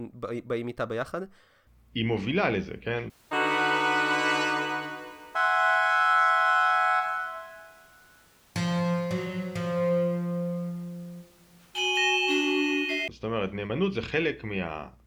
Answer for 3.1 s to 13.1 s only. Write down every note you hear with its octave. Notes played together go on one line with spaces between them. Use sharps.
D3 D#4 F#4 B4
E5 F#5 G#5 C6
F3
F#3
F3
F#4 G#5 D#7 F#7 G7
A#6 E7 G7
D4
E5 C7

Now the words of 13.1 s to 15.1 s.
זאת אומרת, נאמנות זה חלק מה,